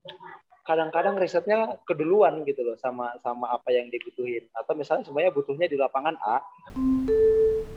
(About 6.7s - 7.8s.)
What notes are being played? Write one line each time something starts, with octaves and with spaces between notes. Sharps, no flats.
C4
A4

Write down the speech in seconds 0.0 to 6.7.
Kadang-kadang risetnya keduluan gitu loh sama sama apa yang dibutuhin. Atau misalnya semuanya butuhnya di lapangan A